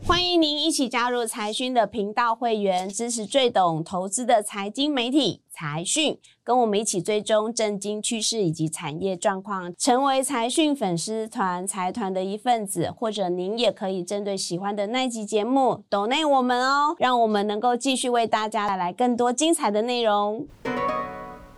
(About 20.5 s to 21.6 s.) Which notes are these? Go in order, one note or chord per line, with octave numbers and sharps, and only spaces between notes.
D3 F#3 B3 A#4 C5
B4 C#5
C#5 D#5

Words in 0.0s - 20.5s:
欢迎您一起加入财讯的频道会员，支持最懂投资的财经媒体财讯。跟我们一起追踪震惊趋势以及产业状况，成为财讯粉丝团财团的一份子，或者您也可以针对喜欢的那集节目抖内我们哦，让我们能够继续为大家带来更多精彩的内容。